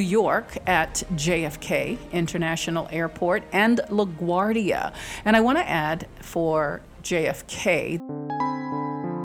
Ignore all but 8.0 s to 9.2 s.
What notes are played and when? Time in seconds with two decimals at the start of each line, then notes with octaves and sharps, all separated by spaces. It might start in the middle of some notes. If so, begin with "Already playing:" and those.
Already playing: C4
8.09 D3
8.30 G#5
8.40 C4 B5
8.72 D3
9.04 F3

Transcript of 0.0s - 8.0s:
York, at JFK International Airport and LaGuardia. And I want to add for JFK